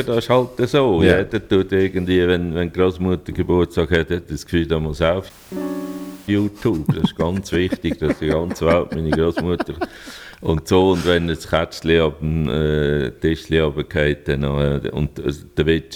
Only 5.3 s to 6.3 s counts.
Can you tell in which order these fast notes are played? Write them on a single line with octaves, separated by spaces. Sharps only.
F#3 D4 C#4